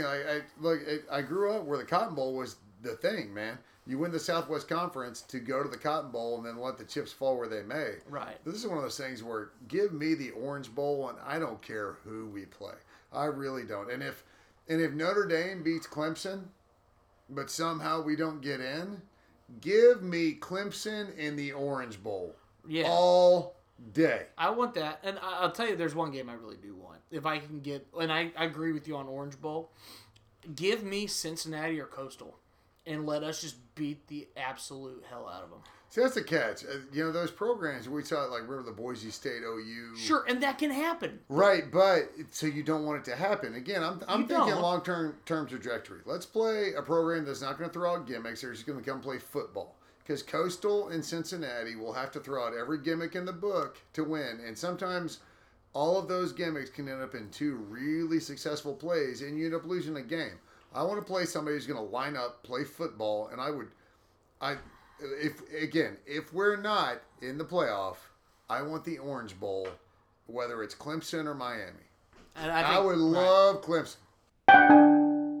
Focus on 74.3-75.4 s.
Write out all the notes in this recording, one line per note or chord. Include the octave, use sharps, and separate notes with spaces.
G5
D4 F#5
D4 G#5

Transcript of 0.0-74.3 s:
I, I look. I, I grew up where the Cotton Bowl was the thing, man. You win the Southwest Conference to go to the Cotton Bowl and then let the chips fall where they may. Right. This is one of those things where give me the Orange Bowl and I don't care who we play. I really don't. And if and if Notre Dame beats Clemson, but somehow we don't get in, give me Clemson in the Orange Bowl Yeah. all day. I want that, and I'll tell you, there's one game I really do want. If I can get, and I, I agree with you on Orange Bowl, give me Cincinnati or Coastal, and let us just beat the absolute hell out of them. See, that's the catch. Uh, you know, those programs we saw, like remember the Boise State OU. Sure, and that can happen. Right, but so you don't want it to happen. Again, I'm, I'm You thinking long term term trajectory. Let's play a program that's not going to throw out gimmicks. They're just going to come play football. because Coastal and Cincinnati will have to throw out every gimmick in the book to win, and sometimes all of those gimmicks can end up in two really successful plays, and you end up losing a game. I want to play somebody who's going to line up, play football, and I would, I, if again, if we're not in the playoff, I want the Orange Bowl, whether it's Clemson or Miami. And I, I, think, would right. love Clemson.